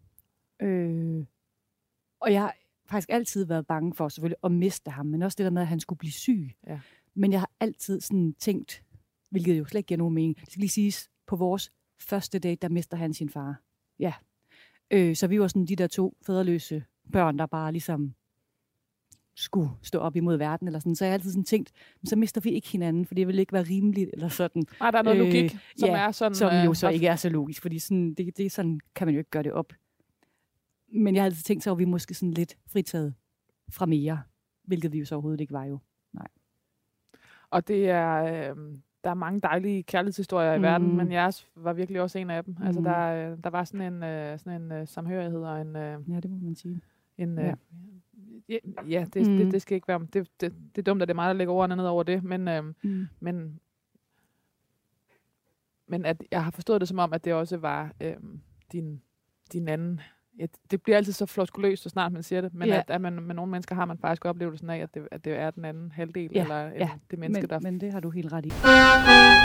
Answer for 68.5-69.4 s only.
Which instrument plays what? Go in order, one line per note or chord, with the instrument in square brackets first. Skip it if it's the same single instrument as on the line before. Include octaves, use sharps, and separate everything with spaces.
[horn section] C4 [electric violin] F#6
[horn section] B3 G4 [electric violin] G#5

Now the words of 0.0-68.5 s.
Øh, og jeg har faktisk altid været bange for selvfølgelig at miste ham, men også det der med, at han skulle blive syg. Ja. Men jeg har altid sådan tænkt, hvilket jo slet ikke giver nogen mening, det skal lige siges, på vores første date, der mister han sin far. Ja. Øh, så vi var sådan de der to fædreløse børn, der bare ligesom skulle stå op imod verden, eller sådan. Så jeg har altid sådan tænkt, så mister vi ikke hinanden, for det vil ikke være rimeligt, eller sådan. Nej, der er noget Øh, øh, logik, som ja, er sådan... Som øh, jo så ret- ikke er så logisk, fordi sådan, det, det, sådan kan man jo ikke gøre det op. Men jeg har altid tænkt, så var vi måske sådan lidt fritaget fra mere, hvilket vi jo så overhovedet ikke var jo. Og det er, øh, der er mange dejlige kærlighedshistorier i Mm. verden, men jeres var virkelig også en af dem. Altså Mm. der, øh, der var sådan en, øh, sådan en øh, samhørighed og en, øh, Ja, det må man sige. en øh, ja, ja det, Mm. det, det skal ikke være, det, det, det er dumt, at det er mig, der lægger ordene ned over det, men, øh, Mm. men, men at jeg har forstået det som om, at det også var øh, din, din anden, ja, det bliver altid så floskuløst, så snart man siger det, men Ja. at, at man, med nogle mennesker har man faktisk oplevelsen af, at det, at det er den anden halvdel, Ja, eller ja. det menneske, Men, der men det har du helt ret i.